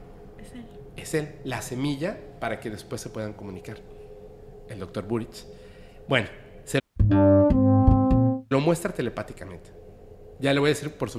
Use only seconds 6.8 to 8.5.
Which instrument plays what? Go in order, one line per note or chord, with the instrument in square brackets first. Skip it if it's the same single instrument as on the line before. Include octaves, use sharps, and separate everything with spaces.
[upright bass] G#2
[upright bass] G2 [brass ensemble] D4
[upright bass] G#2 [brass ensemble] C4
[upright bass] A#2
G#2
A#2